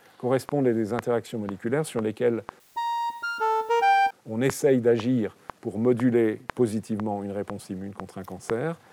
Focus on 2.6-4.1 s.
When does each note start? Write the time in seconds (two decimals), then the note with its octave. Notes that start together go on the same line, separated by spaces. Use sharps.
2.77 A#5
3.23 F6
3.40 A4
3.69 A#4
3.82 G5